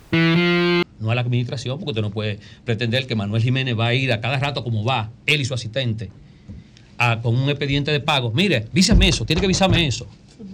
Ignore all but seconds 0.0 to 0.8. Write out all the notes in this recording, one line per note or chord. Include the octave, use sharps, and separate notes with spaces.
E3
F3